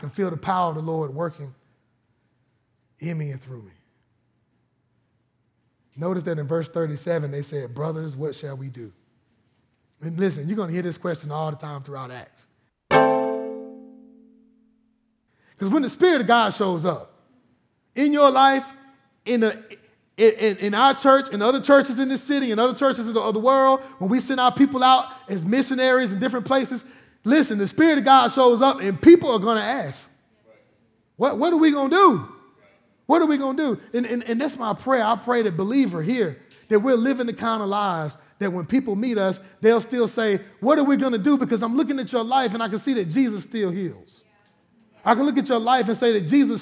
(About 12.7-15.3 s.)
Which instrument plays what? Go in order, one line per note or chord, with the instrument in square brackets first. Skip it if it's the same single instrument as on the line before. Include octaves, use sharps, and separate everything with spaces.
[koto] A3 C4 A4 D5